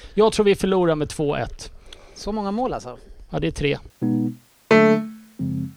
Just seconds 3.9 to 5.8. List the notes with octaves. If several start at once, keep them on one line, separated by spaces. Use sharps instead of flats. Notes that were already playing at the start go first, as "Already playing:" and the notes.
B2 G#3 B3 D#4
D3 F#3 A3 A#3 D4
F#2 C#3 F3 G#3 C4